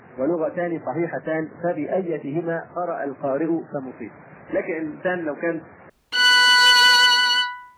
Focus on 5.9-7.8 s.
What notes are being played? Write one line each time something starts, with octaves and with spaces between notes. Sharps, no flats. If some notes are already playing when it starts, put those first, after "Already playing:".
B5 F#6